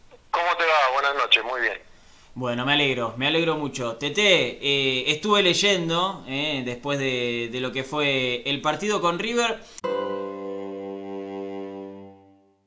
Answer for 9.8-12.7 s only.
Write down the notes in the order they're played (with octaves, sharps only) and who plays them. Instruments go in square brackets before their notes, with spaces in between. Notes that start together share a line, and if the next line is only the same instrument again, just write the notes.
[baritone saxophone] G2 [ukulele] B4 C5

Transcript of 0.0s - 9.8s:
¿Cómo te va? Buenas noches, muy bien. Bueno, me alegro, me alegro mucho. Tete, eh, estuve leyendo, eh, después de, lo que fue el partido con River,